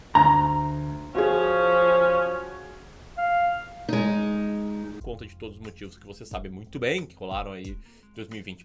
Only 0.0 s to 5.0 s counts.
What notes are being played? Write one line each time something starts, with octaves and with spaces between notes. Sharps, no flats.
D2 A#5
F3 C#4 F#4 G#4
F5
G#3 D#4